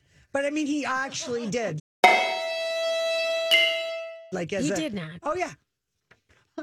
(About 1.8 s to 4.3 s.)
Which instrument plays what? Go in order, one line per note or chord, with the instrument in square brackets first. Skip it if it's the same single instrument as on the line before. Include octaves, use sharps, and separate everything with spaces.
[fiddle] E5 [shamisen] F#5 [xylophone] A#5 C7
[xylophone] C7 F7 F#7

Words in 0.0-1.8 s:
But I mean, he actually did.